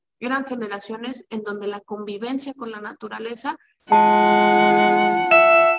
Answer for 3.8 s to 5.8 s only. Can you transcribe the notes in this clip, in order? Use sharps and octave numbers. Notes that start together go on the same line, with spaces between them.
G#3 F4 F#5 A5
E5 E7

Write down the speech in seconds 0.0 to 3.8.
eran generaciones en donde la convivencia con la naturaleza